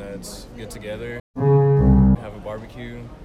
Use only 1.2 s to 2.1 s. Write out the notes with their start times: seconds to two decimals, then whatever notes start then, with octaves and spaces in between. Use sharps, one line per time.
1.37 C#3
1.79 C2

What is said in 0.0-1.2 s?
that's get together,